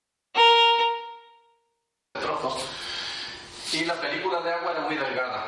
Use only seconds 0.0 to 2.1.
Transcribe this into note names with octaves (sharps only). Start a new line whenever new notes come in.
A#4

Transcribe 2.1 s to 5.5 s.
trozo, y la película de agua era muy delgada.